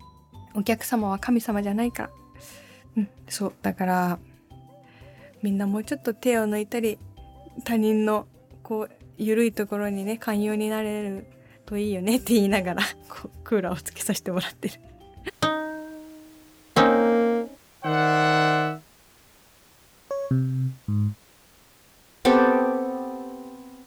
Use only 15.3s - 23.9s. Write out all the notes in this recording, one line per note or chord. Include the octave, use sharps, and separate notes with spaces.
D#4
A#3 C4 C#4 D#4
D#3 C5 D5 E5 F#5
C#5
C3
G#2
B3 C4 G4 A4